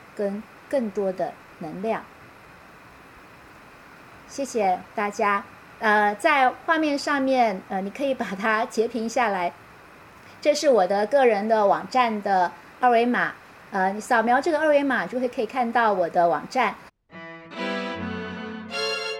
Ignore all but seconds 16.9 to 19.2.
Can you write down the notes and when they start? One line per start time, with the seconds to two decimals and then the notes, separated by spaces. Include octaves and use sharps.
17.11 E3
17.54 G3 B3 C4 E4 G4 B4
17.95 F#2 A3 B3
18.70 A4 C5 C#5 F5 F6 G#6